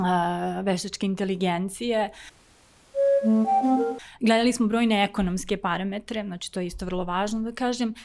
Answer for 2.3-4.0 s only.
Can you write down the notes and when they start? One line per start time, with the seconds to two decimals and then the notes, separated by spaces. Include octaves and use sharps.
2.96 C#5
3.23 A3
3.46 G5
3.62 C4
3.78 A#4